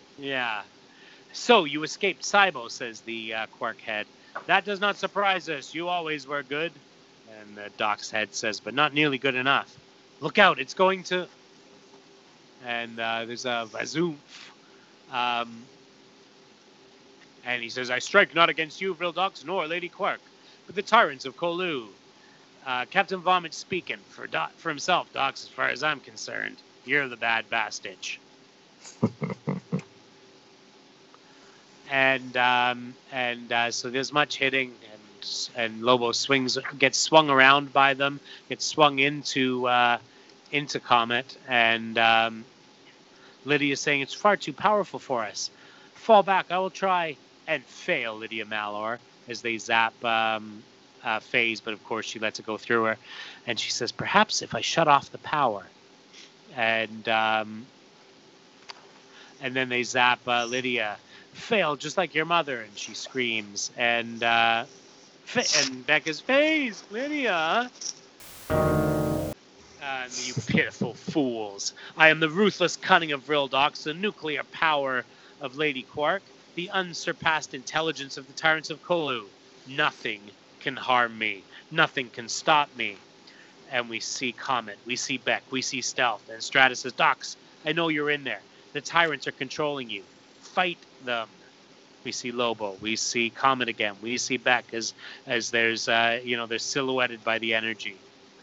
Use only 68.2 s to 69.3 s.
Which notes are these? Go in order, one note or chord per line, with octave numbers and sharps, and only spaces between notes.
F1 D2 D#3